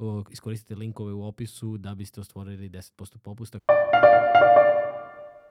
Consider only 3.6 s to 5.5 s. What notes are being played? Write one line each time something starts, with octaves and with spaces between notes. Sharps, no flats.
D5
F5
D5
F5
F5
D5
D5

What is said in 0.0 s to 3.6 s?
Iskoristite linkove u opisu da biste ostvorili 10% popusta.